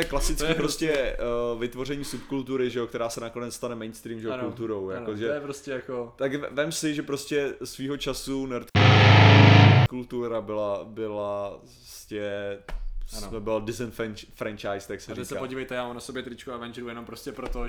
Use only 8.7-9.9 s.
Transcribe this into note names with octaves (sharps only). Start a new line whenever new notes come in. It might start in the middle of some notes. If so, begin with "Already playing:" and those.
G#2 C3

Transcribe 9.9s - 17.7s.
kultura byla, byla prostě Ano. jsme byl disenfranchise, tak se A teď se říká. podívejte, já mám na sobě tričko Avengeru jenom prostě proto,